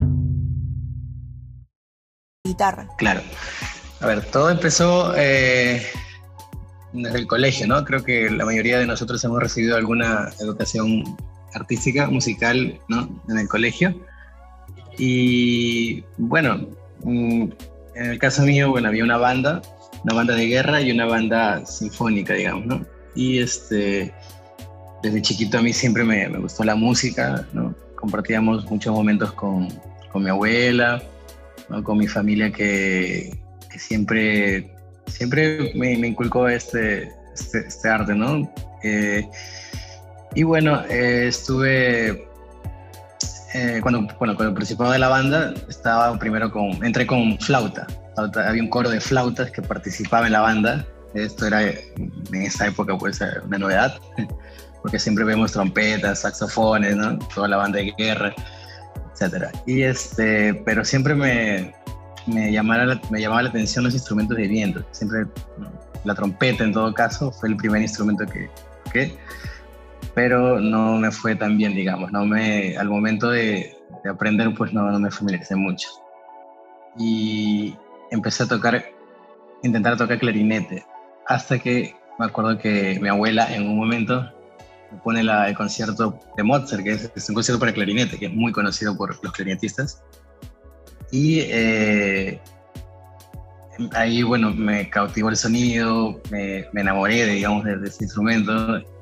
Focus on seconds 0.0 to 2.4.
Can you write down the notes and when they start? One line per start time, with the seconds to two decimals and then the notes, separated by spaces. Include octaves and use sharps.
0.01 B1 F2 C#3 B3